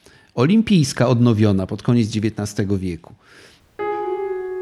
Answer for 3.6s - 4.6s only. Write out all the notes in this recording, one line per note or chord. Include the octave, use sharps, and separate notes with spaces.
F4 G#4
F4
F#4
G4
F#4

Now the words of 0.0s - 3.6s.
olimpijska odnowiona pod koniec XIX wieku,